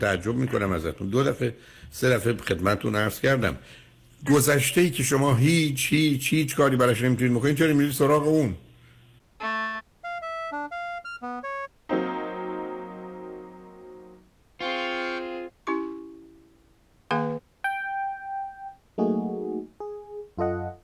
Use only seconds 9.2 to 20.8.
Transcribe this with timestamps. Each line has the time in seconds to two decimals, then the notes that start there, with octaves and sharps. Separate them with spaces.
9.40 A3
10.04 F5
10.22 E5
10.52 D4
10.72 F5
11.05 F6
11.22 B3
11.43 C#5
11.89 F#3 A#3 C4 D#4
14.60 C4 F4 G#4 F5 G5 C#6
15.67 C#4 E4 G4 C#6
17.11 D#3 A#3 G#4 B4 F5 G#5
17.64 G5
18.98 F#3 A3 A#3 D#4 F#4 G#4
19.80 G#4
20.38 F#2 F4 A4 D#5 F#5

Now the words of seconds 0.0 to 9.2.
تعجب می‌کنم ازتون. دو دفعه سه دفعه خدمتتون عرض کردم. گذشته ای که شما هیچ هیچ هیچ کاری براش نمی‌تونید بکنید چرا میرید سراغ اون؟